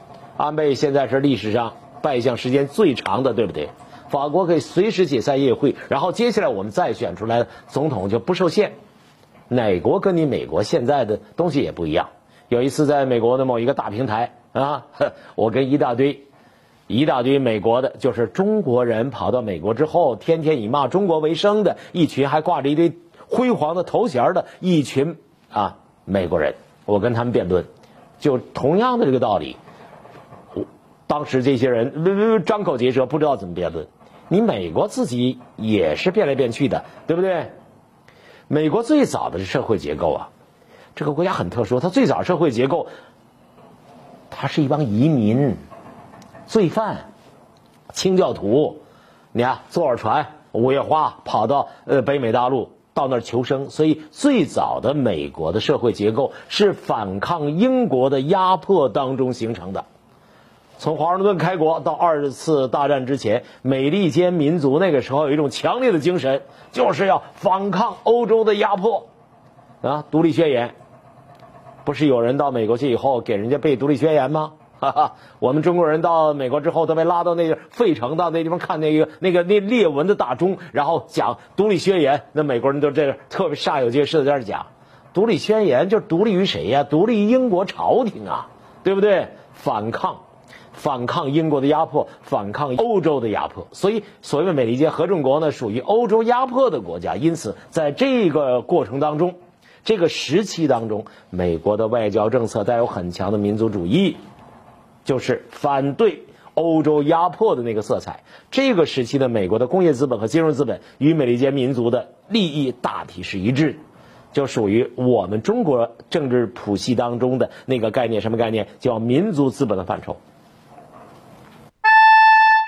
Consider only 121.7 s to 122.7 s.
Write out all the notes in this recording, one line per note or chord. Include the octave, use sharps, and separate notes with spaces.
A5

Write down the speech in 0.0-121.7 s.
安倍现在是历史上。拜相时间最长的，对不对？法国可以随时解散议会，然后接下来我们再选出来总统就不受限。哪国跟你美国现在的东西也不一样。有一次在美国的某一个大平台啊，我跟一大堆一大堆美国的，就是中国人跑到美国之后，天天以骂中国为生的一群，还挂着一堆辉煌的头衔的一群啊美国人，我跟他们辩论，就同样的这个道理。当时这些人张口结舌，不知道怎么辩论。你美国自己也是变来变去的，对不对？美国最早的社会结构啊，这个国家很特殊，它最早社会结构，它是一帮移民、罪犯、清教徒。你看，坐着船，五月花跑到呃北美大陆，到那儿求生。所以，最早的美国的社会结构是反抗英国的压迫当中形成的。从华盛顿开国到二次大战之前，美利坚民族那个时候有一种强烈的精神，就是要反抗欧洲的压迫，啊，独立宣言，不是有人到美国去以后给人家背独立宣言吗？哈哈，我们中国人到美国之后都被拉到那个费城到那地方看那个那个那列文的大钟，然后讲独立宣言，那美国人都这特别煞有介事的在那讲，独立宣言就独立于谁呀？独立于英国朝廷啊，对不对？反抗。反抗英国的压迫，反抗欧洲的压迫，所以所谓美利坚合众国呢，属于欧洲压迫的国家。因此，在这个过程当中，这个时期当中，美国的外交政策带有很强的民族主义，就是反对欧洲压迫的那个色彩。这个时期的美国的工业资本和金融资本与美利坚民族的利益大体是一致，就属于我们中国政治谱系当中的那个概念，什么概念？叫民族资本的范畴。